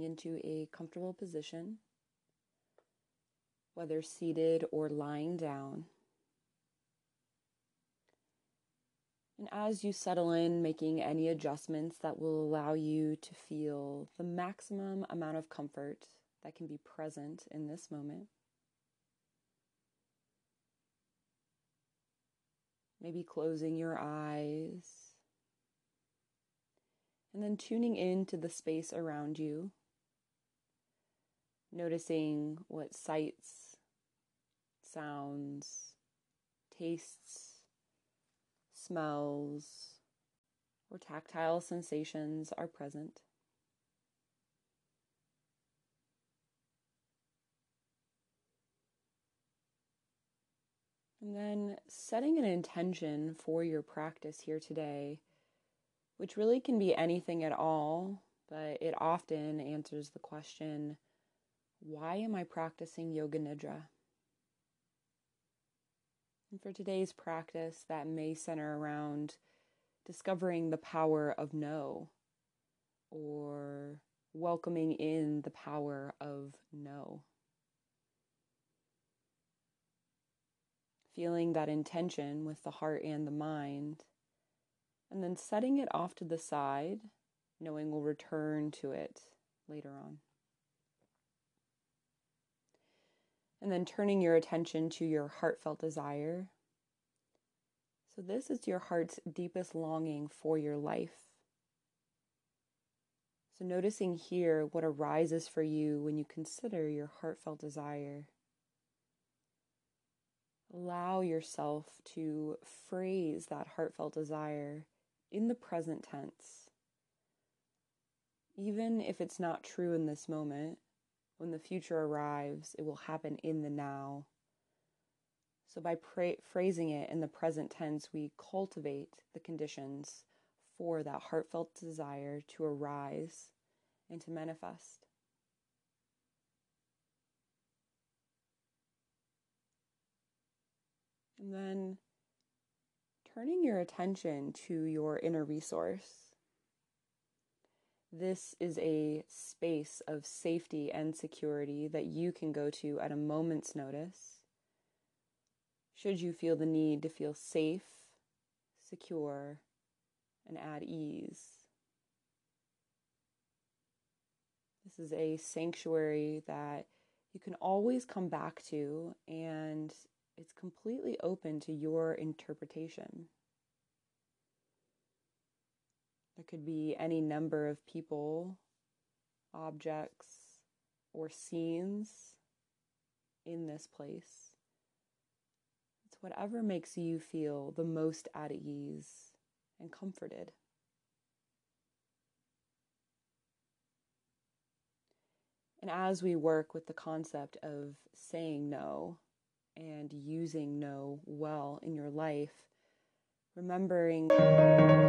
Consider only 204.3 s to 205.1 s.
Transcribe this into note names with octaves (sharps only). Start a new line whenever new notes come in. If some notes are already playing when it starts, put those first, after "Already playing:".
Already playing: D#4 C#5
D#3
D#4
D#3 C#5
C#5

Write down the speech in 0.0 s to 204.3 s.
into a comfortable position, whether seated or lying down. And as you settle in, making any adjustments that will allow you to feel the maximum amount of comfort that can be present in this moment. Maybe closing your eyes and then tuning into the space around you, noticing what sights, sounds, tastes, smells, or tactile sensations are present. And then setting an intention for your practice here today which really can be anything at all, but it often answers the question why am I practicing Yoga Nidra? And for today's practice, that may center around discovering the power of no or welcoming in the power of no. Feeling that intention with the heart and the mind and then setting it off to the side, knowing we'll return to it later on. And then turning your attention to your heartfelt desire. So, this is your heart's deepest longing for your life. So, noticing here what arises for you when you consider your heartfelt desire. Allow yourself to phrase that heartfelt desire in the present tense. Even if it's not true in this moment, when the future arrives, it will happen in the now. So, by pra- phrasing it in the present tense, we cultivate the conditions for that heartfelt desire to arise and to manifest. And then turning your attention to your inner resource. This is a space of safety and security that you can go to at a moment's notice. Should you feel the need to feel safe, secure, and at ease. This is a sanctuary that you can always come back to and it's completely open to your interpretation. There could be any number of people, objects, or scenes in this place. It's whatever makes you feel the most at ease and comforted. And as we work with the concept of saying no, and using no well in your life, remembering